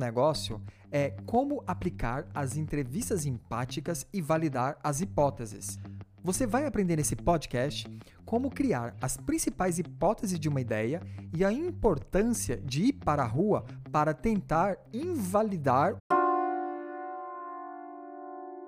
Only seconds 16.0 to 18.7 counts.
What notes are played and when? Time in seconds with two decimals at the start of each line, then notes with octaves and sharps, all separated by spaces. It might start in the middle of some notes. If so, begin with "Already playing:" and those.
16.10 D4 F4 F#4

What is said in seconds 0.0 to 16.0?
negócio é como aplicar as entrevistas empáticas e validar as hipóteses. Você vai aprender nesse podcast como criar as principais hipóteses de uma ideia e a importância de ir para a rua para tentar invalidar